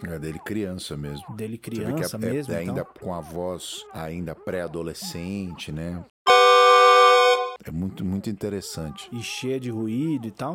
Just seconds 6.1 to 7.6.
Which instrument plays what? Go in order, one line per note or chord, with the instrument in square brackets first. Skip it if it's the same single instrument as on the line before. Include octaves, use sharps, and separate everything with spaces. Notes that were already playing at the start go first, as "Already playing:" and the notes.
[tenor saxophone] G4 [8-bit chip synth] B4 F#5 C6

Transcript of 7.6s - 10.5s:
É muito, muito interessante. E cheia de ruído e tal.